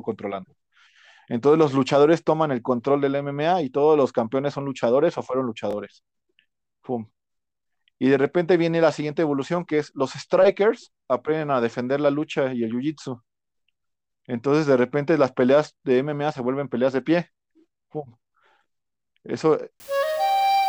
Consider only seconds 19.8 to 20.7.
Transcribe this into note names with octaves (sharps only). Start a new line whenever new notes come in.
C#5
D#5
G5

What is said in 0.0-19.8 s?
controlando. Entonces los luchadores toman el control del MMA y todos los campeones son luchadores o fueron luchadores. Y de repente viene la siguiente evolución que es los strikers aprenden a defender la lucha y el jiu-jitsu. Entonces de repente las peleas de MMA se vuelven peleas de pie. Eso